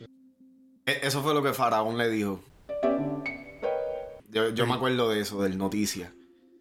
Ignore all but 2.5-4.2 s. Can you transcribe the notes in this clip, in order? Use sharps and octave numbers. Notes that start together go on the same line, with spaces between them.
D5
B3 C#4 G4 D5 E5
D3
C#7
A#4 B4 C#5 D#5 G5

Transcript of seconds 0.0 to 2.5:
E, eso fue lo que Faraón le dijo.